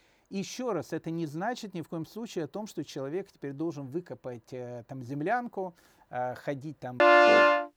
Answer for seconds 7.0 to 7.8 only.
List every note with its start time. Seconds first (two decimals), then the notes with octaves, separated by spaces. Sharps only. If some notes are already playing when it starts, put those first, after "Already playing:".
Already playing: D4 F4
7.24 A2 G3 B3